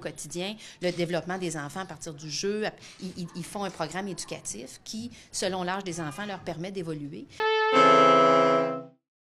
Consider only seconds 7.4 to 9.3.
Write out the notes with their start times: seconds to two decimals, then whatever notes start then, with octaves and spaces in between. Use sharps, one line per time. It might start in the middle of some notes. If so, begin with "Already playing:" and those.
Already playing: A4
7.73 C#3 E3 C4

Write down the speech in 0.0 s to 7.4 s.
quotidien le développement des enfants à partir du jeu. Ils, ils font un programme éducatif qui, selon l'âge des enfants, leur permet d'évoluer.